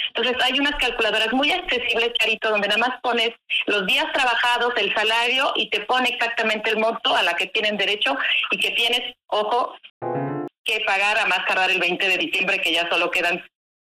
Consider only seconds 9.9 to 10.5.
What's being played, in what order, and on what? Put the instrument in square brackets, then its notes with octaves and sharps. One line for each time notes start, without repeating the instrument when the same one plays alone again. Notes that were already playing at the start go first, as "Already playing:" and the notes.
[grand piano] B2 [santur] A3 C4 F4 G#4
[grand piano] C#3
D3